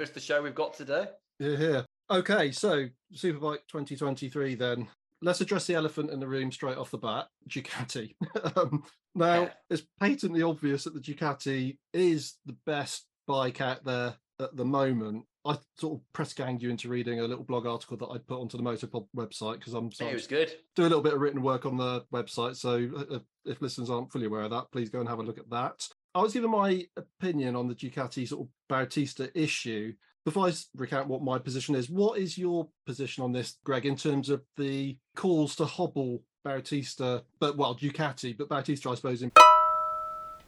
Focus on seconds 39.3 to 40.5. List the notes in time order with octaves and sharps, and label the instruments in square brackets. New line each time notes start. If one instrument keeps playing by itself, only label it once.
[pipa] D#5 B5 [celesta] E6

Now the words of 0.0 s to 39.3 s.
us the show we've got today. Yeah. yeah. Okay, so Superbike 2023 then. Let's address the elephant in the room straight off the bat Ducati. um, now, it's patently obvious that the Ducati is the best bike out there at the moment. I sort of press ganged you into reading a little blog article that I put onto the Motopod website because I'm it was good. Do a little bit of written work on the website. So uh, uh, if listeners aren't fully aware of that, please go and have a look at that. I was giving my opinion on the Ducati sort of Bautista issue. Before I recount what my position is, what is your position on this, Greg, in terms of the calls to hobble Bautista, but well, Ducati, but Bautista, I suppose, in